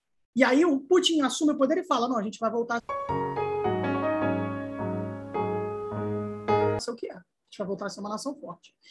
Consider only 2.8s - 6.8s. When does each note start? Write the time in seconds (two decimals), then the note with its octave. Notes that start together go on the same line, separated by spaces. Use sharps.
2.89 C#5 C#6
3.09 F#2 C#3 F#3 A#4 A#5
3.36 G#4 G#5
3.64 G#2 F#3 F#4 F#5
3.83 C#4 C#5
3.94 C#5
4.02 D#4 D#5
4.21 G#2 F#3 C#4 C#5
4.79 G#2 F#3
5.34 G#2 F#3 G#4
5.91 G#2
5.97 G#3
6.48 G#2 G#3 G#4
6.61 A#4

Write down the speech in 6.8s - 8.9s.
ser o que é. A gente vai voltar a ser uma nação forte.